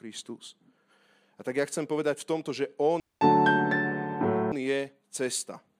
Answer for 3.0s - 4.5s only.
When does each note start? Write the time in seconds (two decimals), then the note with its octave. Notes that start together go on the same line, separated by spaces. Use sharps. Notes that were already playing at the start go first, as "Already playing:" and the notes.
3.21 D3 F#3 A3 A5
3.46 G6
3.71 A6
4.21 A2 F#3 A3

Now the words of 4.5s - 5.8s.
je cesta.